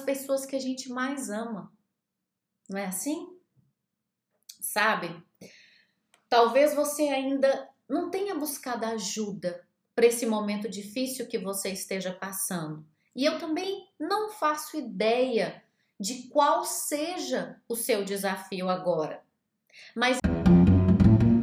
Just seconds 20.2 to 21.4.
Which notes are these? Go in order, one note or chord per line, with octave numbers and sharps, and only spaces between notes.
E2
F2
F#2
G#2
G#2
A2
A#2